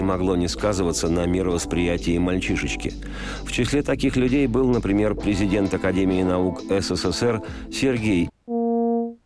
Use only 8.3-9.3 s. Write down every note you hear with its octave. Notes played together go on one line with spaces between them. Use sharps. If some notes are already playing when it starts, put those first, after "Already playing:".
A#3